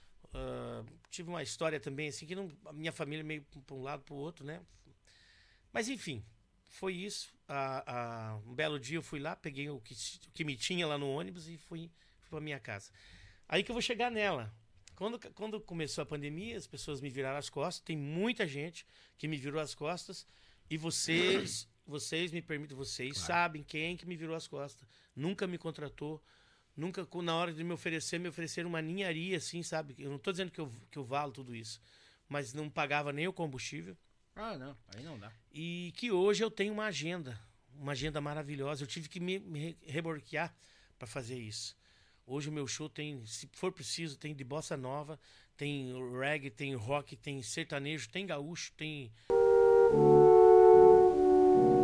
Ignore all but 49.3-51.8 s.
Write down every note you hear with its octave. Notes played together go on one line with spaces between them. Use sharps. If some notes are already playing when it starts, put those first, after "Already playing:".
Already playing: G4 A#4
D2 D3 A3 C4 F#4 A4
F#2 D#3 G3
D4 F#4
D2 C3 F#3 A#3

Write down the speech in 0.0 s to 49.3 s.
ah, tive uma história também assim que não a minha família meio para um lado para o outro, né? Mas enfim, foi isso. Ah, ah, um belo dia eu fui lá, peguei o que, o que me tinha lá no ônibus e fui, fui para minha casa. Aí que eu vou chegar nela. Quando, quando começou a pandemia, as pessoas me viraram as costas. Tem muita gente que me virou as costas. E vocês, vocês me permitem, vocês sabem quem que me virou as costas. Nunca me contratou. Nunca, na hora de me oferecer, me ofereceram uma ninharia, assim, sabe? Eu não tô dizendo que eu, que eu valo tudo isso. Mas não pagava nem o combustível Ah, não. Aí não dá. e que hoje eu tenho uma agenda, uma agenda maravilhosa. Eu tive que me, me re- reborquear para fazer isso. Hoje o meu show tem, se for preciso, tem de bossa nova, tem reggae, tem rock, tem sertanejo, tem gaúcho, tem,